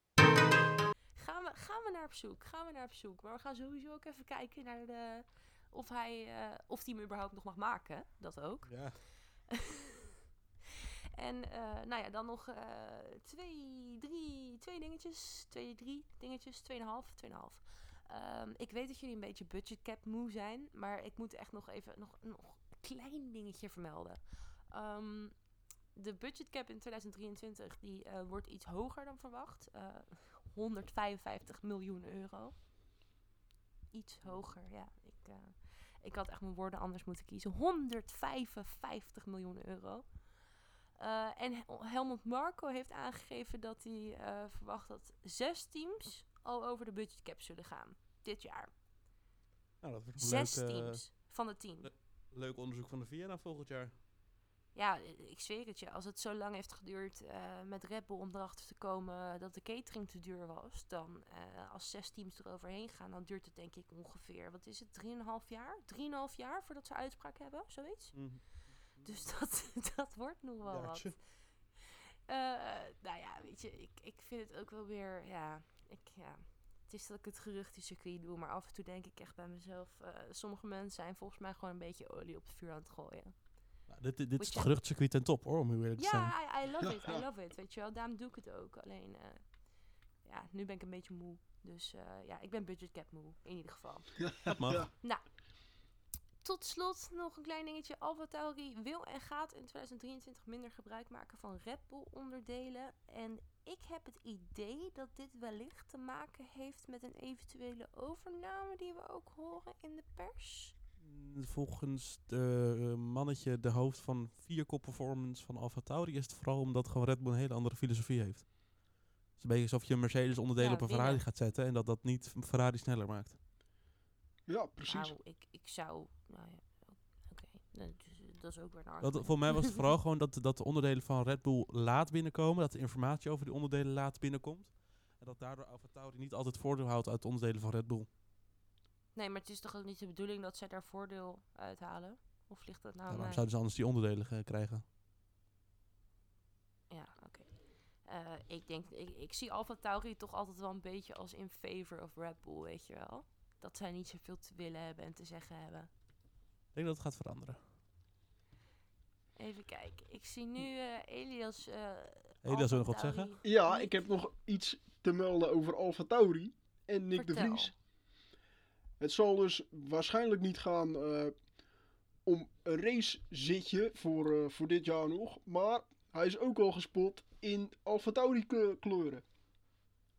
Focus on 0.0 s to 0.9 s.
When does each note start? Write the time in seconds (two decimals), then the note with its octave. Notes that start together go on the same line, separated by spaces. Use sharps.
0.18 B2 D#3 C4 D#4 A4 C5
0.36 D#4 B4
0.51 G#4 C5
0.78 G#3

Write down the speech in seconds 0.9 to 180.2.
Gaan we, gaan we naar op zoek? Gaan we naar op zoek? Maar we gaan sowieso ook even kijken naar de, of hij eh, of die hem überhaupt nog mag maken. Dat ook. Ja. En eh, nou ja, dan nog eh, twee, drie, twee dingetjes. Twee, drie dingetjes. Tweeënhalf, tweeënhalf. Ehm ik weet dat jullie een beetje budgetcap moe zijn. Maar ik moet echt nog even nog, nog een klein dingetje vermelden. Ehm, de budgetcap in 2023 die, eh, wordt iets hoger dan verwacht. Eh 155 miljoen euro. Iets hoger, ja. Ik, eh, ik had echt mijn woorden anders moeten kiezen. 155 miljoen euro. En Hel- Helmut Marko heeft aangegeven dat hij verwacht dat zes teams al over de budgetcap zullen gaan. Dit jaar. Nou, dat wordt een Zes leuk, eh, teams van de tien. le- leuk onderzoek van de VIA volgend jaar. Ja, ik zweer het je. Als het zo lang heeft geduurd eh, met Red Bull om erachter te komen dat de catering te duur was, dan eh, als zes teams eroverheen gaan, dan duurt het denk ik ongeveer, wat is het, 3,5 jaar? 3,5 jaar voordat ze uitspraak hebben, zoiets. Mhm. Dus dat, dat wordt nog wel Ja, wat. Eh, nou ja, weet je, ik, ik vind het ook wel weer, ja, ik, ja. Het is dat ik het geruchtencircuit doe, maar af en toe denk ik echt bij mezelf, eh, sommige mensen zijn volgens mij gewoon een beetje olie op het vuur aan het gooien. Nou, dit, dit is het geruchtcircuit ten top, hoor, om heel eerlijk te zijn. Ja, I, I love Ja, it, I ja. love it, weet je wel. Daarom doe ik het ook. Alleen, eh, ja, nu ben ik een beetje moe. Dus eh, ja, ik ben budgetcap moe, in ieder geval. Dat mag. Ja. Tot slot nog een klein dingetje. Alfa Tauri wil en gaat in 2023 minder gebruik maken van Red Bull onderdelen. En ik heb het idee dat dit wellicht te maken heeft met een eventuele overname die we ook horen in de pers. Volgens de eh, mannetje, de hoofd van Vierkop Performance van Alfa Tauri, is het vooral omdat gewoon Red Bull een hele andere filosofie heeft. Het is een beetje alsof je een Mercedes onderdelen Ja, op een winnen. Ferrari gaat zetten en dat dat niet Ferrari sneller maakt. Ja, precies. Nou, ik, ik zou... Nou ja, oké. Nou, dus, Dat is ook weer een Dat, voor mij was het vooral gewoon dat, dat de onderdelen van Red Bull laat binnenkomen, dat de informatie over die onderdelen laat binnenkomt. En dat daardoor Alfa Tauri niet altijd voordeel houdt uit de onderdelen van Red Bull. Nee, maar het is toch ook niet de bedoeling dat zij daar voordeel uithalen? Of ligt dat nou Ja, waarom zouden ze anders die onderdelen eh, krijgen? Ja, oké. Eh, ik denk, ik, ik zie Alfa Tauri toch altijd wel een beetje als in favor of Red Bull, weet je wel? Dat zij niet zoveel te willen hebben en te zeggen hebben. Ik denk dat het gaat veranderen. Even kijken. Ik zie nu eh, Elias. eh Elias wil nog wat zeggen? Ja, ik heb nog iets te melden over Alfa Tauri en Nick de. Vries. Het zal dus waarschijnlijk niet gaan eh, om een racezitje voor, eh, voor dit jaar nog. Maar hij is ook al gespot in Alfa Tauri kleur- kleuren.